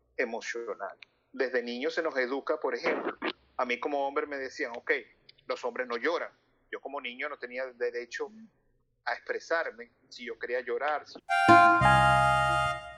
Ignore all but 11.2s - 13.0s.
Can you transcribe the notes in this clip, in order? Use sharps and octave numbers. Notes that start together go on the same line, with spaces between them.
F5 G5
F4
C2 D#5 F5 G#5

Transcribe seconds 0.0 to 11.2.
emocional. Desde niños se nos educa, por ejemplo, a mí como hombre me decían, ok, los hombres no lloran. Yo como niño no tenía derecho a expresarme, si yo quería llorar, si